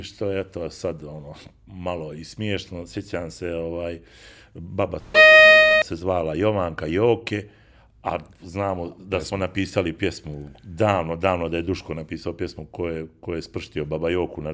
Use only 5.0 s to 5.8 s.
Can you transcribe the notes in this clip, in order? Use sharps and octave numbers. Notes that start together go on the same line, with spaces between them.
D#5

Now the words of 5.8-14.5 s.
se zvala Jovanka Joke, a znamo da smo napisali pjesmu davno, davno da je Duško napisao pjesmu koje, koje je sprštio Baba Joku na